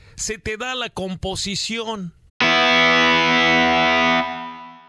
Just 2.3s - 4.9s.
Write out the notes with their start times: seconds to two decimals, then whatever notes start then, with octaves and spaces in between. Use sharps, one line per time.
2.42 B3 E4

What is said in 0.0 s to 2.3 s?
se te da la composición.